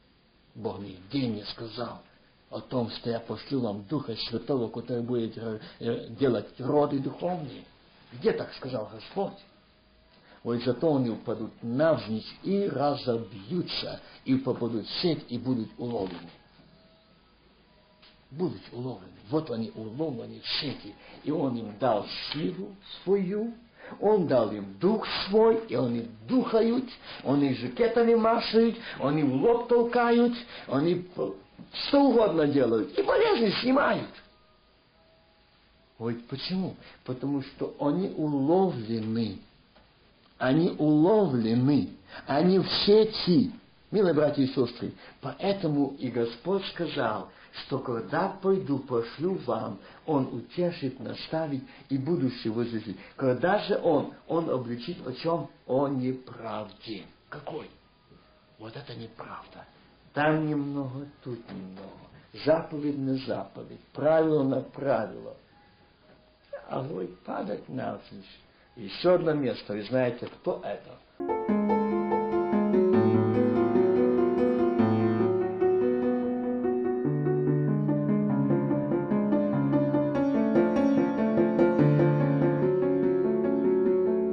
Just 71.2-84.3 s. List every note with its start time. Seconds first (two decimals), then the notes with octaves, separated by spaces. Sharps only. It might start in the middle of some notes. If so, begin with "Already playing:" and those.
Already playing: C#4 F4
71.29 A4
71.49 G#3
71.69 A4
71.91 F4
72.11 A4
72.32 F4
72.52 G#3
72.73 F#3
72.93 A2
73.14 A2
73.34 B3
73.55 F4
73.75 F#3
73.96 B3
74.17 F4
74.38 B3
74.59 F4
74.79 A2
75.00 F4
75.20 F#3
75.41 F#4
75.61 F#4
75.81 B3
76.02 B3
76.22 B3
76.43 B3
76.64 F#4
76.85 F#4
77.05 D3
77.25 F#4
77.47 D3
77.68 G#3
77.88 D4
78.08 G#3
78.29 C#3
78.50 F3
78.70 D4
78.91 F3
79.11 G#3
79.32 D4
79.53 C#3
79.73 D4
79.94 D4
80.15 C#4
80.34 A3
80.55 F3
80.76 C#4
80.97 F3
81.17 A3
81.37 F3
81.59 F3
81.79 D3
81.99 F3
82.20 C#4
82.41 F3
82.62 F#3
82.82 C#4
83.03 F#3
83.24 A3
83.44 C#4
83.64 F#3
83.86 F#3
84.06 A3